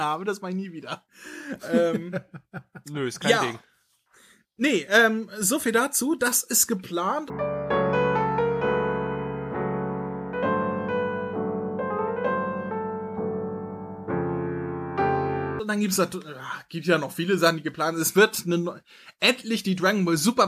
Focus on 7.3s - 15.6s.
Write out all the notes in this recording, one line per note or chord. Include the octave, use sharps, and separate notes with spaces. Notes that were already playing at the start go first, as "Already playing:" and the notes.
Already playing: C#2 C#3 F#3 A3
D5
C#2 C#3 F#3 A3 C#5
B4
A4
A#4
C#2 C#3 F#3 A3 B4
C#2 C#3 F#3 A3
B4
A1 G2 D3 F#3 A3 C5
B4
A1 G2 D3 F#3 A3
C5
G#4
A4
A#4
B4
A1 G2 D3 F#3 A3 C5
A4
A1 G2 D3 F#3 A3
F2 C#3 F3 A3
F2 C#3 F3 A3 G4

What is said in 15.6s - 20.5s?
und dann gibt's natu- äh, gibt ja noch viele Sachen, die geplant sind. Es wird eine, endlich die Dragon Ball Super